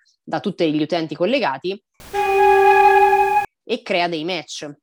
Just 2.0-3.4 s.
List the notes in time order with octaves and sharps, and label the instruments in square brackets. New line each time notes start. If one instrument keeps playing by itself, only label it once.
[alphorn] G4 [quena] G#5